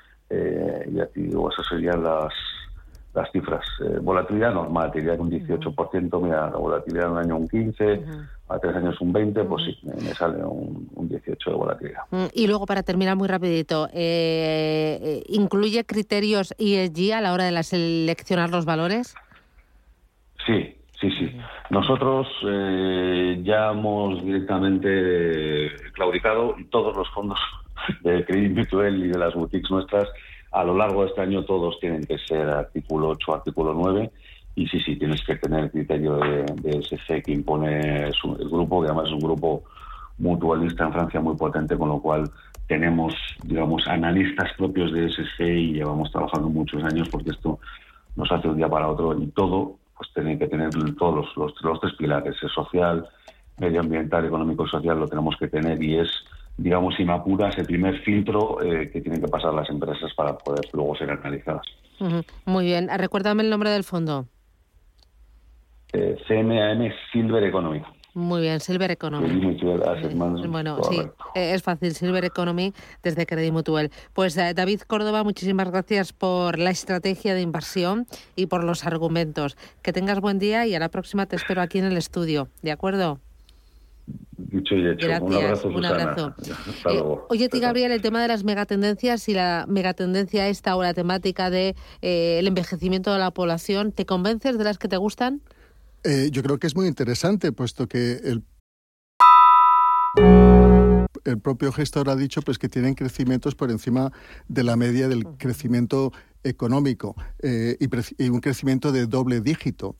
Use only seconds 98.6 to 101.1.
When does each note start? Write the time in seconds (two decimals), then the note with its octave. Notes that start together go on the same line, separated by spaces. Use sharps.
99.20 B5 D#6 E6
100.17 B1 F#3 G#4